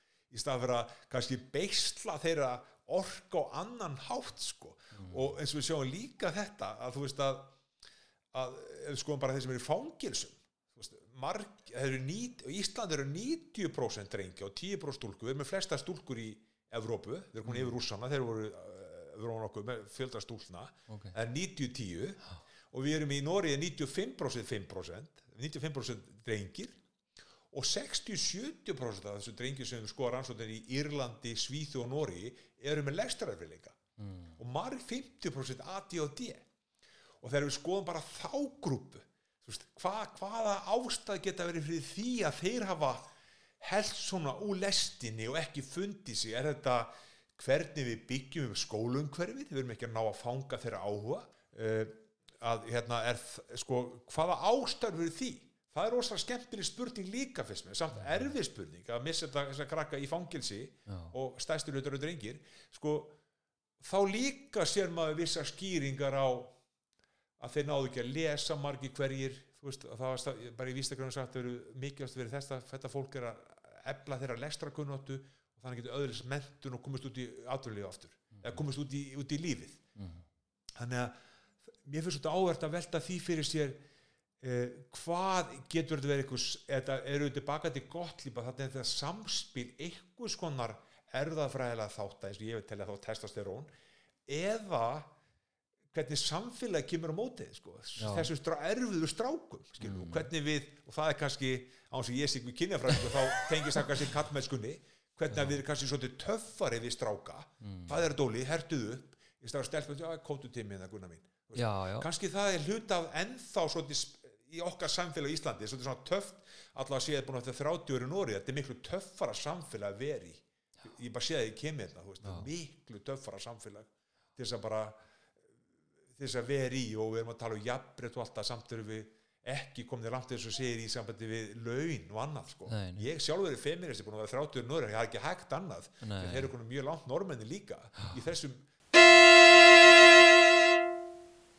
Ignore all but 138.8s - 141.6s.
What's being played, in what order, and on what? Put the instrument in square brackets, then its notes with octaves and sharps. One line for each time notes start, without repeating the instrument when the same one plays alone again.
[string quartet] F4 E5 F5